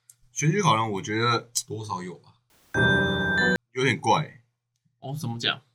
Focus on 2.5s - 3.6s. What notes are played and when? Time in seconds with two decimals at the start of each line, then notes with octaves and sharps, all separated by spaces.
2.74 F#1 E2 C3 G3 D4 G6
3.38 F#3 B3 A6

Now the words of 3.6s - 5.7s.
有点怪，哦，怎么讲？